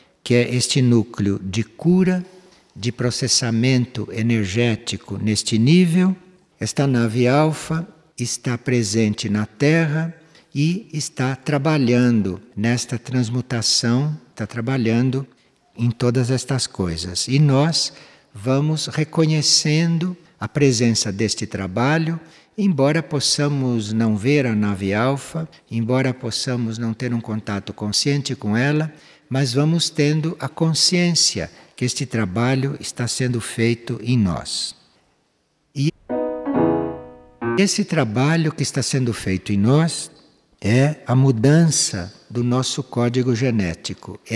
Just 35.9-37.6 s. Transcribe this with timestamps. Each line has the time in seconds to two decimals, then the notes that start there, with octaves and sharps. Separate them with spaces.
36.09 B3 D#4
36.46 C#4
36.53 E2 C#3 E3 B3 D#4
37.42 A#2